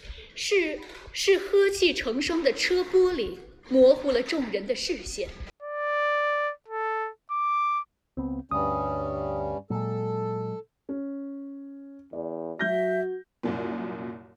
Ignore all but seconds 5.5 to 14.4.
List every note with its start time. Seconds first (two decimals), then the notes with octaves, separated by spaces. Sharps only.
5.63 D5
6.68 A4
7.31 D6
8.17 C#2 B3 C4
8.51 D2 G2 G3 C#4 D#6
9.70 A#2 F#3 G#3 A4
10.89 C#4
12.13 E2 D5
12.59 F#3 F#4 E5 G6 A#6
13.43 C2 F#2 A#2